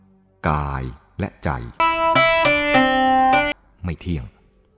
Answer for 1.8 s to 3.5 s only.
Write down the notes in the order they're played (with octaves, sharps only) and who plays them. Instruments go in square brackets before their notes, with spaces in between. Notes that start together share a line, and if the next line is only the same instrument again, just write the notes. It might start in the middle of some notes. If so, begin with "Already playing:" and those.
Already playing: [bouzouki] E4
E4
D4
C4
D4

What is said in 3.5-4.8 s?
ไม่เที่ยง